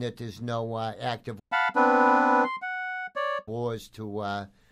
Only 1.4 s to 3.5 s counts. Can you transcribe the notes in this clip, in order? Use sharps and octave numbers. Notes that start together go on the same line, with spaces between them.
F5 F#5 A5 B5
B3 C4 D4 B4
C6
F#5
C#5 D5